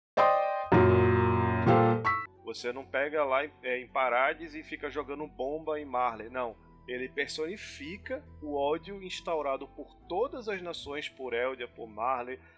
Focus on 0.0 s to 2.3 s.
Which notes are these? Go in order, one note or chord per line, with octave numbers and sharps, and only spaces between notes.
C5 D5 D#5 G5 C6 D#6
F#2 A#2 F#3
A#2 G3 G4 A4 C5 F5
C#6 E6 B6